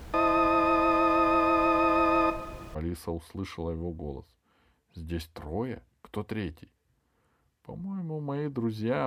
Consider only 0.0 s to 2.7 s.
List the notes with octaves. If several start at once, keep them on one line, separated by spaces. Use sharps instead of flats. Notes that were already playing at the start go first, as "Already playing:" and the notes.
E4 C5 D#5 A5 D#6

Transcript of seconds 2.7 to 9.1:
Алиса услышала его голос. «Здесь трое? Кто третий?» «По-моему, мои друзья